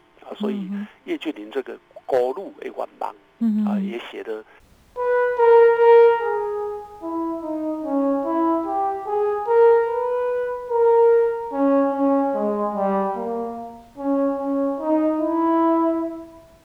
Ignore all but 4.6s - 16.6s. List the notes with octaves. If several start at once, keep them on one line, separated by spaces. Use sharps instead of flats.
B4
A#4
A#4
G#4
E4
D#4
C#4
E4
G4
G#4
A#4
B4
A#4
C#4
C#4
G#3
G3
A#3
C#4
C#4
D#4
E4